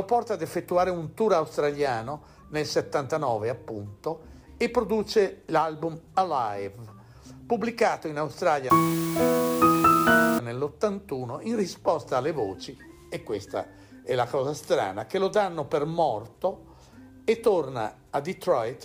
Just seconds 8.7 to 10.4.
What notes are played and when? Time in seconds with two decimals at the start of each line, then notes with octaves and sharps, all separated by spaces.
8.71 E3 C#6
9.16 B3 E4
9.61 E3 D#6
9.84 E6
10.07 A#3 E4 F#6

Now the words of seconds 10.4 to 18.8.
nell'81 in risposta alle voci, e questa è la cosa strana, che lo danno per morto e torna a Detroit